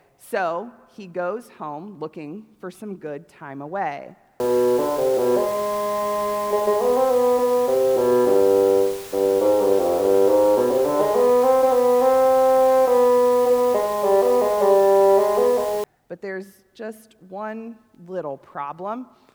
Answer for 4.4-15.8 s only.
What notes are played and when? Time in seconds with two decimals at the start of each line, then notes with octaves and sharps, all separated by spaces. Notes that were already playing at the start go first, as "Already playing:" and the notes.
Already playing: B2
4.78 D3
4.98 C3
5.18 B2
5.37 G#3
6.52 G#3
6.67 G#3
6.81 B3
6.96 C4
7.10 B3
7.38 B3
7.67 C3
7.97 B2
8.26 G2
9.12 G2
9.41 G#2
9.61 G2
9.79 F2
9.99 G2
10.28 G#2
10.57 B2
10.71 C3
10.85 D3
11.00 G#3
11.15 B3
11.43 C4
11.62 C4
11.71 B3
12.01 C4
12.87 B3
13.46 B3
13.74 G#3
14.04 G3
14.22 B3
14.42 G#3
14.61 G3
15.18 G#3
15.38 B3
15.58 G#3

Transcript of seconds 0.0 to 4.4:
so he goes home looking for some good time away.